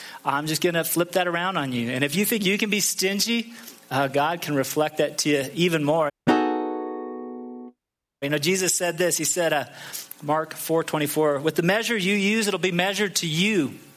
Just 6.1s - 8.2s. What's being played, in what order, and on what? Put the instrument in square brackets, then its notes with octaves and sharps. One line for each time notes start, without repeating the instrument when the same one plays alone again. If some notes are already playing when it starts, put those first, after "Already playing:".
[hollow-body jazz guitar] B3 D#4 F#4 G#4 A4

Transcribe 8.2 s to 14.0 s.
You know, Jesus said this. He said, uh, Mark 4:24, with the measure you use, it'll be measured to you